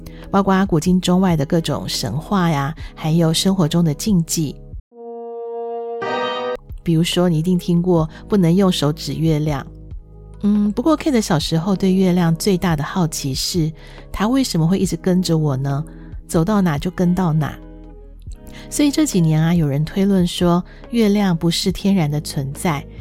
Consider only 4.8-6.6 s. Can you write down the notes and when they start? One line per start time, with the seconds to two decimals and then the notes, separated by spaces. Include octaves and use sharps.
4.93 A#3
6.02 B3 G4 D#5 A#5